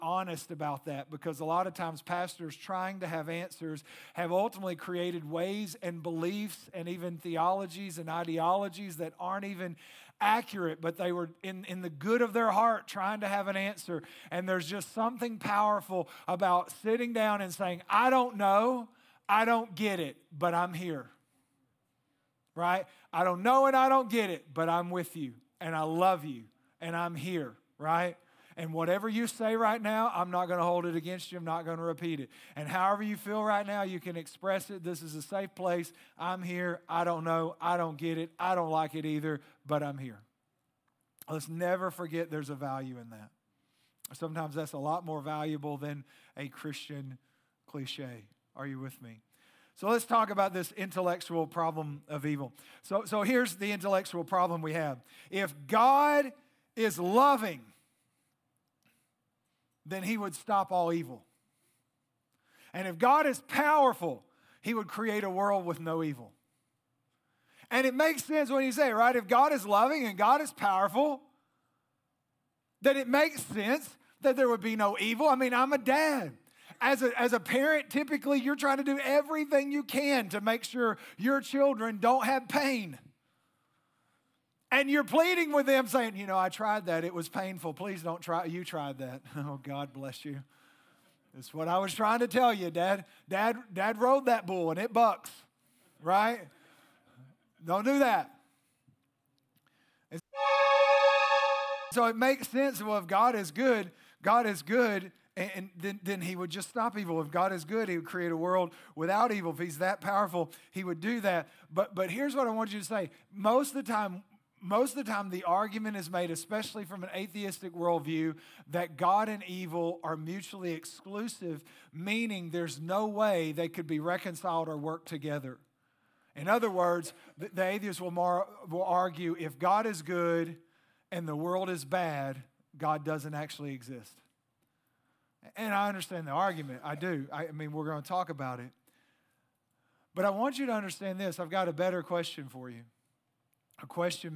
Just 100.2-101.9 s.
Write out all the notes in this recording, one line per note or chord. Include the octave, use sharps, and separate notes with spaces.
C#5 G#5 A5 C#6 D#6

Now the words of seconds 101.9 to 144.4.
so it makes sense. Well, if God is good, God is good, and then, then he would just stop evil. If God is good, he would create a world without evil. If he's that powerful, he would do that. But, but here's what I want you to say. Most of the time, most of the time, the argument is made, especially from an atheistic worldview, that God and evil are mutually exclusive, meaning there's no way they could be reconciled or work together. In other words, the, the atheists will, mar, will argue if God is good and the world is bad, God doesn't actually exist. And I understand the argument. I do. I, mean, we're going to talk about it. But I want you to understand this. I've got a better question for you. a question